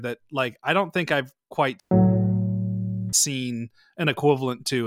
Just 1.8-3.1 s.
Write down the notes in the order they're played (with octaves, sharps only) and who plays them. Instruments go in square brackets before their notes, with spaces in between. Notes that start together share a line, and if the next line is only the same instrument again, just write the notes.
[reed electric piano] C2 A2 F#3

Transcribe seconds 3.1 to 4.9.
seen an equivalent to